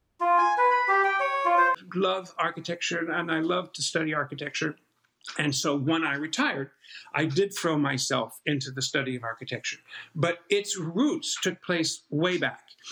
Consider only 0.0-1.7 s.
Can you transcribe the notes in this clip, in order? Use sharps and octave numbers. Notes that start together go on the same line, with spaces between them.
F4
G#5
B4
B5
G4
G5
C#5
F4
C5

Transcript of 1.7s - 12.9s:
love architecture and I love to study architecture. And so when I retired, I did throw myself into the study of architecture. But its roots took place way back